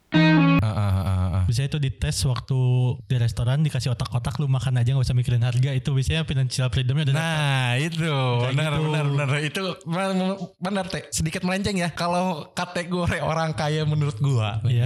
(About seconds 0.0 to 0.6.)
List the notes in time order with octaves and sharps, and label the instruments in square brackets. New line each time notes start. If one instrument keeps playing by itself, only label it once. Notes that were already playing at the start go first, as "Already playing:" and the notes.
[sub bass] E3 [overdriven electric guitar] D#4
[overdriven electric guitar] C#4